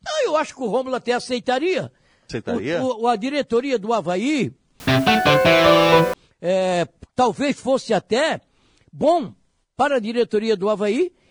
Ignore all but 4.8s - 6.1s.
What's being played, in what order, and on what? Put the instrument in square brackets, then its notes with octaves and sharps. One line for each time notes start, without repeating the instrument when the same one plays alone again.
[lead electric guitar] C3 [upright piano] E5
[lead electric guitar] A3 [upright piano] F#5
[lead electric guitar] D3 [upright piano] C5
[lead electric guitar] E3 [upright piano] E5
[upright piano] D5
B4